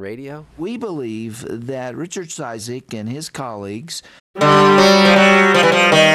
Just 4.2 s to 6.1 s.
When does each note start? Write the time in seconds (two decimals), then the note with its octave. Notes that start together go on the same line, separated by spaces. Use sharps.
4.40 D3 G3
4.78 F#3
5.05 F3
5.16 F#3
5.54 F3
5.63 E3
5.72 F3
5.92 D#3